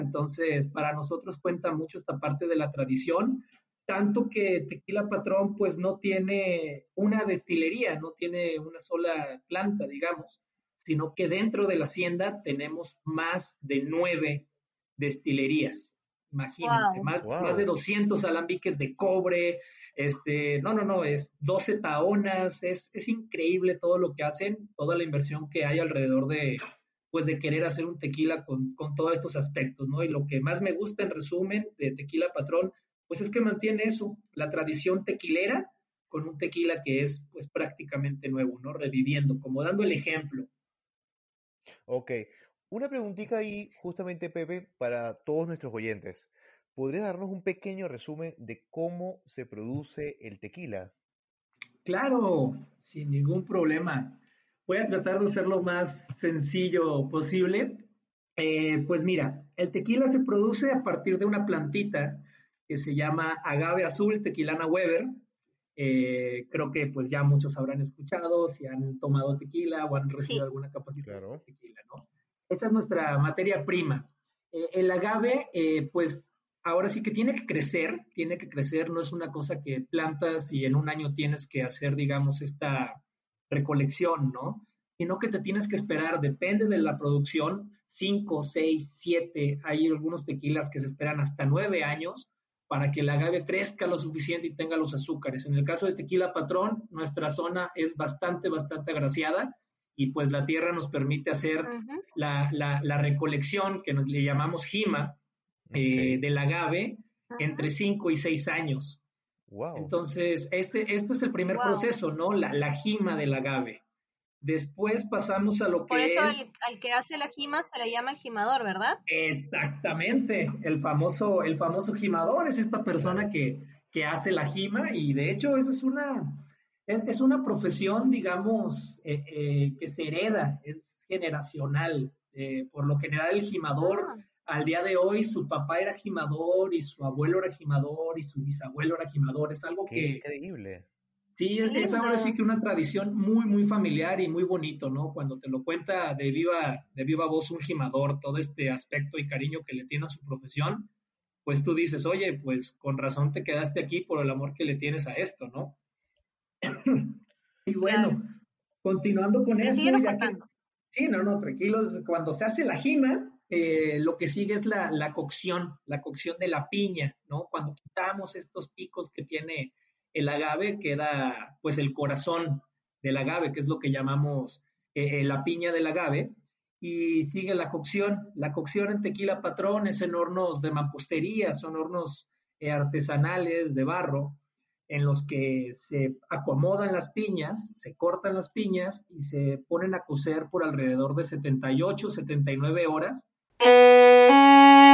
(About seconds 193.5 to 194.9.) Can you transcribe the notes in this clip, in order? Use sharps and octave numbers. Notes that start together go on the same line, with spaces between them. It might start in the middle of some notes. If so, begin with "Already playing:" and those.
B3
C#4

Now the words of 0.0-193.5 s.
Entonces, para nosotros cuenta mucho esta parte de la tradición, tanto que Tequila Patrón pues no tiene una destilería, no tiene una sola planta, digamos sino que dentro de la hacienda tenemos más de nueve destilerías. Imagínense, más, más de 200 alambiques de cobre, este, no, no, no, es 12 taonas, es, es increíble todo lo que hacen, toda la inversión que hay alrededor de, pues de querer hacer un tequila con, con todos estos aspectos, ¿no? Y lo que más me gusta en resumen de Tequila Patrón, pues es que mantiene eso, la tradición tequilera con un tequila que es pues prácticamente nuevo, ¿no? Reviviendo, como dando el ejemplo. Ok, una preguntita ahí justamente, Pepe, para todos nuestros oyentes. ¿Podrías darnos un pequeño resumen de cómo se produce el tequila? Claro, sin ningún problema. Voy a tratar de ser lo más sencillo posible. Eh, pues mira, el tequila se produce a partir de una plantita que se llama agave azul tequilana Weber. Eh, creo que pues ya muchos habrán escuchado, si han tomado tequila o han recibido alguna capacitación de tequila, ¿no? Esta es nuestra materia prima. Eh, el agave, pues ahora sí que tiene que crecer, tiene que crecer, no es una cosa que plantas y en un año tienes que hacer, digamos, esta recolección, ¿no? Sino que te tienes que esperar, depende de la producción, cinco, seis, siete, hay algunos tequilas que se esperan hasta nueve años para que el agave crezca lo suficiente y tenga los azúcares. En el caso de tequila patrón, nuestra zona es bastante, bastante agraciada y pues la tierra nos permite hacer la, la, recolección que nos le llamamos jima eh, del agave entre 5 y 6 años. Wow. Entonces, este, este es el primer proceso, ¿no? La, la jima del agave. Después pasamos a lo que es... Por eso al, que hace la jima se le llama el jimador, ¿verdad? Exactamente, el famoso, el famoso jimador es esta persona que, que hace la jima y de hecho eso es una, es, una profesión, digamos, eh, eh, que se hereda, es generacional. Eh, por lo general el jimador, ah. al día de hoy, su papá era jimador y su abuelo era jimador y su bisabuelo era jimador, es algo que... Increíble Sí, es, ahora sí que una tradición muy, muy familiar y muy bonito, ¿no? Cuando te lo cuenta de viva, de viva voz un gimador, todo este aspecto y cariño que le tiene a su profesión, pues tú dices, oye, pues con razón te quedaste aquí por el amor que le tienes a esto, ¿no? y bueno, continuando con eso, ya que, sí, no, no, tranquilos, cuando se hace la jima, eh, lo que sigue es la, la cocción, la cocción de la piña, ¿no? Cuando quitamos estos picos que tiene el agave queda pues el corazón del agave, que es lo que llamamos eh, eh, la piña del agave, y sigue la cocción. La cocción en tequila patrón es en hornos de mampostería, son hornos eh, artesanales de barro, en los que se acomodan las piñas, se cortan las piñas y se ponen a cocer por alrededor de 78, 79 horas,